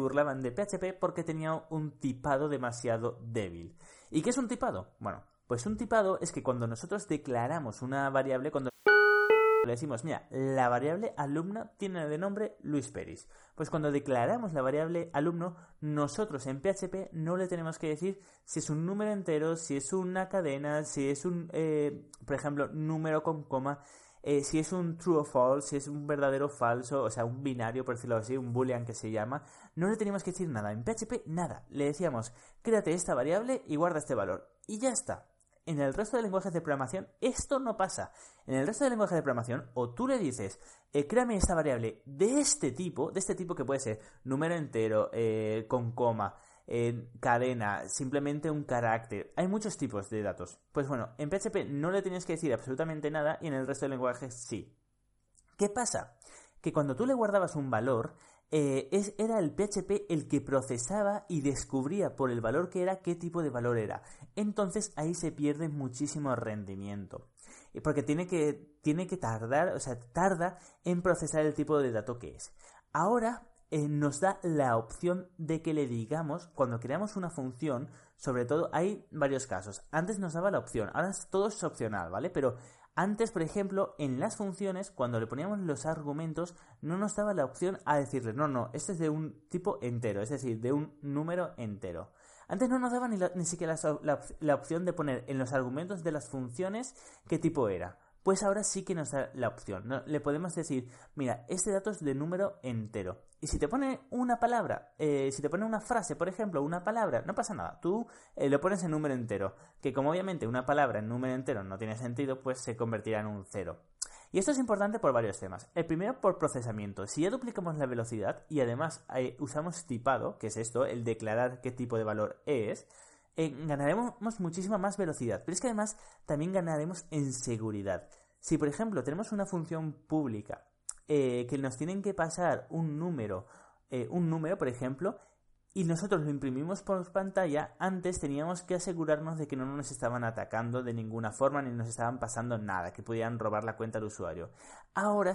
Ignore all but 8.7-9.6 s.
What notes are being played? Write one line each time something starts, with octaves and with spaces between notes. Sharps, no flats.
G#4 F#6
A4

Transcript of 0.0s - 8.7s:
burlaban de PHP porque tenía un tipado demasiado débil. ¿Y qué es un tipado? Bueno, pues un tipado es que cuando nosotros declaramos una variable, cuando